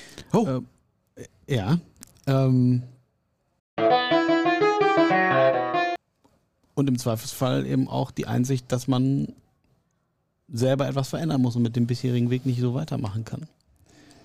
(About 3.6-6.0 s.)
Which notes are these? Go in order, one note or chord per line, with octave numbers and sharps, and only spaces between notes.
A2
B3
E4
E4
F4
G#4
G4
E4
F#3
C3
B2
F4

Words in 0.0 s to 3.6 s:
Oh. Äh, ja. Ähm,